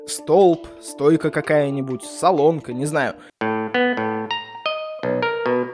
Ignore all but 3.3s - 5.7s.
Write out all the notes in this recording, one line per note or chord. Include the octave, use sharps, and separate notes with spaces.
A2
B3
A2
A#5
D#5
B1
A#4
B2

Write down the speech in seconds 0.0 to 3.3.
Столб, стойка какая-нибудь, салонка, не знаю.